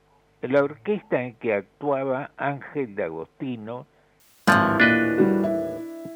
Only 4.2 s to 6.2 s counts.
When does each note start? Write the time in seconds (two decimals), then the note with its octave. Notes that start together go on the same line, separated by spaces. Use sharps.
4.47 G#1 D#2 A2 D3 E3 F3
4.80 A#2 D4 B4 D#5
5.18 G3 F#4
5.44 E4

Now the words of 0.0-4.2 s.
la orquesta en que actuaba Ángel de Agostino.